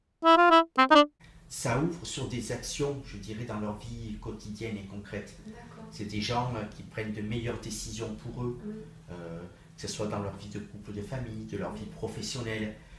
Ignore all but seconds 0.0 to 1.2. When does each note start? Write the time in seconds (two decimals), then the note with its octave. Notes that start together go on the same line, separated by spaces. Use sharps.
0.25 E4
0.37 F4
0.50 E4
0.78 C4
0.91 D#4
0.95 D4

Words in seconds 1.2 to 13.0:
ça ouvre sur des actions, je dirais, dans leur vie quotidienne et concrète. C'est des gens euh, qui prennent de meilleures décisions pour eux, euh, que ce soit dans leur vie de couple, de famille, de leur vie professionnelle.